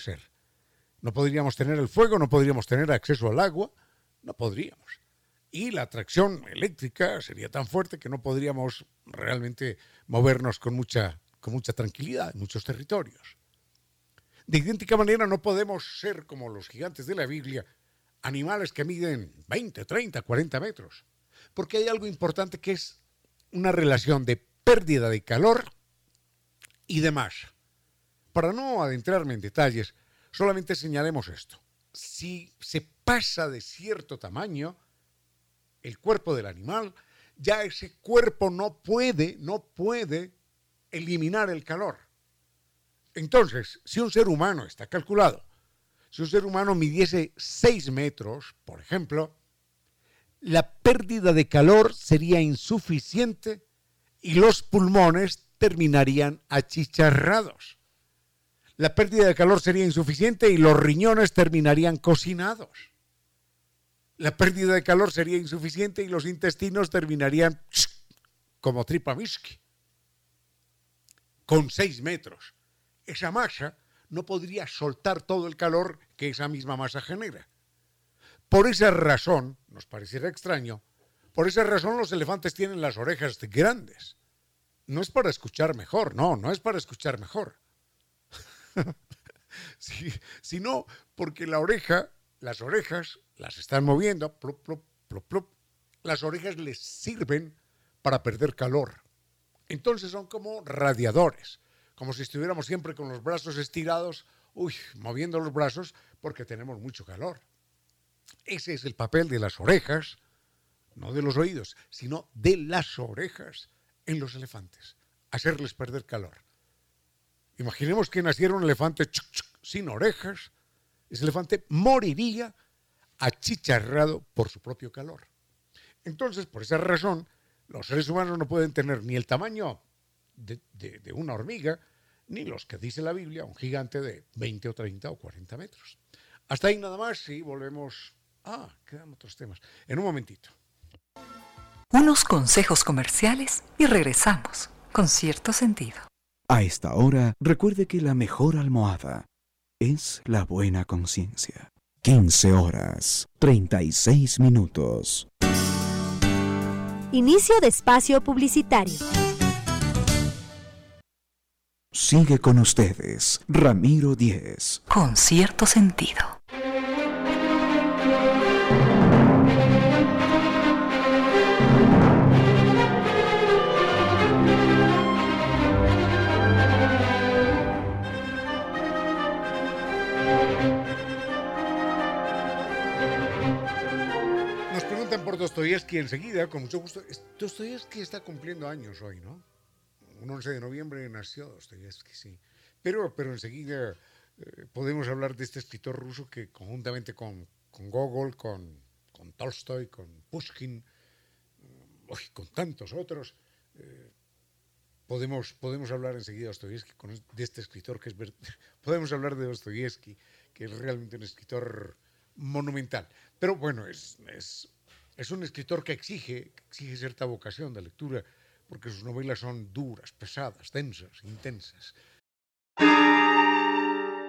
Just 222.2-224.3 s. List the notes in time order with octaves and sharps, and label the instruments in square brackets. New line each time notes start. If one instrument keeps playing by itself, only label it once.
[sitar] G3 D4 G#4 [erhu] A#5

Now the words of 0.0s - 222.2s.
ser. No podríamos tener el fuego, no podríamos tener acceso al agua, no podríamos. Y la atracción eléctrica sería tan fuerte que no podríamos realmente movernos con mucha, con mucha tranquilidad en muchos territorios. De idéntica manera no podemos ser como los gigantes de la Biblia, animales que miden 20, 30, 40 metros, porque hay algo importante que es una relación de pérdida de calor y de masa. Para no adentrarme en detalles, solamente señalemos esto. Si se pasa de cierto tamaño, el cuerpo del animal, ya ese cuerpo no puede, no puede eliminar el calor. Entonces, si un ser humano, está calculado, si un ser humano midiese 6 metros, por ejemplo, la pérdida de calor sería insuficiente y los pulmones terminarían achicharrados. La pérdida de calor sería insuficiente y los riñones terminarían cocinados. La pérdida de calor sería insuficiente y los intestinos terminarían como tripa con 6 metros esa masa no podría soltar todo el calor que esa misma masa genera. Por esa razón, nos pareciera extraño, por esa razón los elefantes tienen las orejas grandes. no es para escuchar mejor, no, no es para escuchar mejor. sí, sino porque la oreja, las orejas las están moviendo, plop, plop, plop. Las orejas les sirven para perder calor. Entonces son como radiadores, como si estuviéramos siempre con los brazos estirados, uy, moviendo los brazos porque tenemos mucho calor. Ese es el papel de las orejas, no de los oídos, sino de las orejas en los elefantes, hacerles perder calor. Imaginemos que naciera un elefante sin orejas, ese elefante moriría achicharrado por su propio calor. Entonces, por esa razón, los seres humanos no pueden tener ni el tamaño de, una hormiga, ni los que dice la Biblia, un gigante de 20 o 30 o 40 metros. Hasta ahí nada más y volvemos. Ah, quedan otros temas. En un momentito. Unos consejos comerciales y regresamos con cierto sentido. A esta hora, recuerde que la mejor almohada es la buena conciencia. 15 horas, 36 minutos. Inicio de espacio publicitario. Sigue con ustedes, Ramiro Díez. Con cierto sentido. por Dostoyevsky enseguida, con mucho gusto. Dostoyevsky está cumpliendo años hoy, ¿no? Un 11 de noviembre nació Dostoyevsky, sí. Pero, pero enseguida eh, podemos hablar de este escritor ruso que conjuntamente con, con Gogol, con, con Tolstoy, con Pushkin, mm, con tantos otros, eh, podemos, podemos hablar enseguida de Dostoyevsky, de este escritor que es... Podemos hablar de Dostoyevsky, que es realmente un escritor monumental. Pero bueno, es, es es un escritor que exige, exige cierta vocación de lectura, porque sus novelas son duras, pesadas, tensas, intensas,